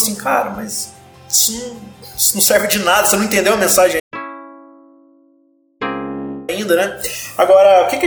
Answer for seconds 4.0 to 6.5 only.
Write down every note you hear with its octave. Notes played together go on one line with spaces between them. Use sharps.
C#4 E4
C#2 A#3 C4 G#4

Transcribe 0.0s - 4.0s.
assim, cara, mas isso não, serve de nada, você não entendeu a mensagem